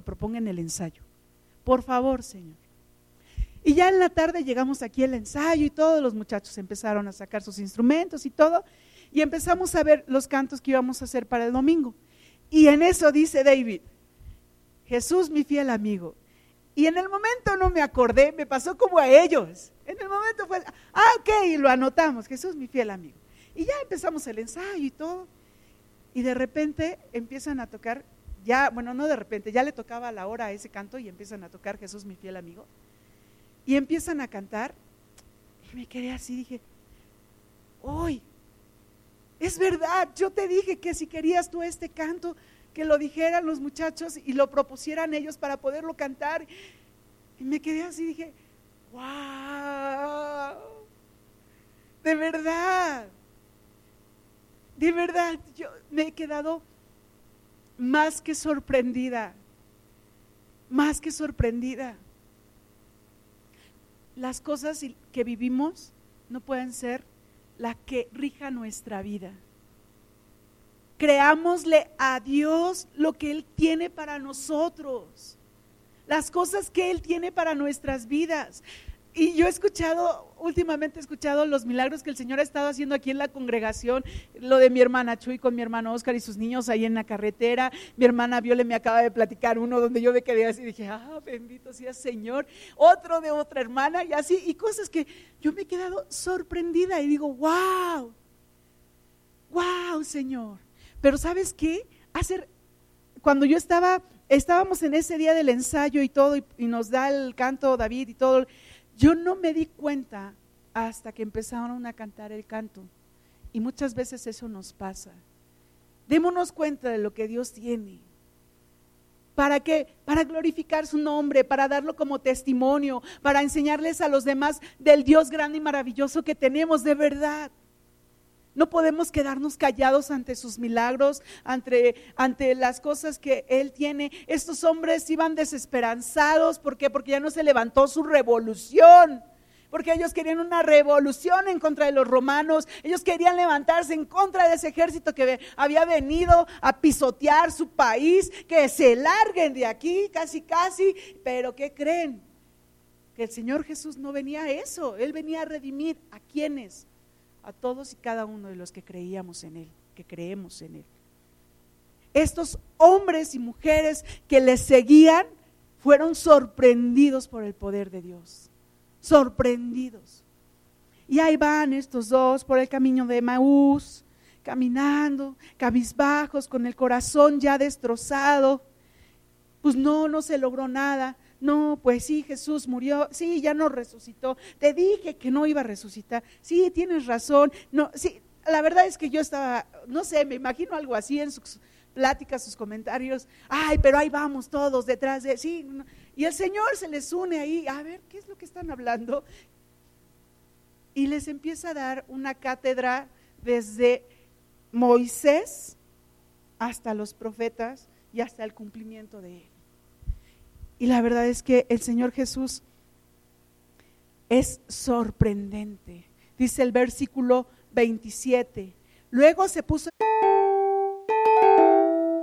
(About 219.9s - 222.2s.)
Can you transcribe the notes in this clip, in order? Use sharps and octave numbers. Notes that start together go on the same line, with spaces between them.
A4 A5
G4 G5
A4 A5
A4 A5
F#5
G4 G5
E4 E5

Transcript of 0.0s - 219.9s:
proponga en el ensayo. Por favor, Señor. Y ya en la tarde llegamos aquí al ensayo y todos los muchachos empezaron a sacar sus instrumentos y todo. Y empezamos a ver los cantos que íbamos a hacer para el domingo. Y en eso dice David, Jesús mi fiel amigo. Y en el momento no me acordé, me pasó como a ellos. En el momento fue, ah, ok, y lo anotamos, Jesús mi fiel amigo. Y ya empezamos el ensayo y todo. Y de repente empiezan a tocar, ya, bueno, no de repente, ya le tocaba la hora a ese canto y empiezan a tocar Jesús mi fiel amigo. Y empiezan a cantar. Y me quedé así, dije, hoy, es verdad, yo te dije que si querías tú este canto, que lo dijeran los muchachos y lo propusieran ellos para poderlo cantar. Y me quedé así, dije, wow, de verdad, de verdad, yo me he quedado más que sorprendida, más que sorprendida. Las cosas que vivimos no pueden ser la que rija nuestra vida. Creámosle a Dios lo que Él tiene para nosotros, las cosas que Él tiene para nuestras vidas. Y yo he escuchado, últimamente he escuchado los milagros que el Señor ha estado haciendo aquí en la congregación, lo de mi hermana Chuy con mi hermano Oscar y sus niños ahí en la carretera. Mi hermana Viole me acaba de platicar uno donde yo me quedé así y dije, ah, bendito sea Señor. Otro de otra hermana y así, y cosas que yo me he quedado sorprendida y digo, wow, wow, Señor. Pero ¿sabes qué? Hacer, cuando yo estaba, estábamos en ese día del ensayo y todo, y, y nos da el canto David y todo, yo no me di cuenta hasta que empezaron a cantar el canto. Y muchas veces eso nos pasa. Démonos cuenta de lo que Dios tiene. ¿Para qué? Para glorificar su nombre, para darlo como testimonio, para enseñarles a los demás del Dios grande y maravilloso que tenemos de verdad. No podemos quedarnos callados ante sus milagros, ante, ante, las cosas que Él tiene. Estos hombres iban desesperanzados. ¿Por qué? Porque ya no se levantó su revolución. Porque ellos querían una revolución en contra de los romanos. Ellos querían levantarse en contra de ese ejército que había venido a pisotear su país. Que se larguen de aquí, casi, casi. Pero ¿qué creen? Que el Señor Jesús no venía a eso. Él venía a redimir a quienes a todos y cada uno de los que creíamos en Él, que creemos en Él. Estos hombres y mujeres que le seguían fueron sorprendidos por el poder de Dios, sorprendidos. Y ahí van estos dos por el camino de Maús, caminando, cabizbajos, con el corazón ya destrozado. Pues no, no se logró nada. No, pues sí, Jesús murió, sí, ya no resucitó. Te dije que no iba a resucitar. Sí, tienes razón. No, sí, la verdad es que yo estaba, no sé, me imagino algo así en sus pláticas, sus comentarios. Ay, pero ahí vamos todos detrás de, sí. Y el Señor se les une ahí, a ver, ¿qué es lo que están hablando? Y les empieza a dar una cátedra desde Moisés hasta los profetas y hasta el cumplimiento de él. Y la verdad es que el Señor Jesús es sorprendente. Dice el versículo 27. Luego se puso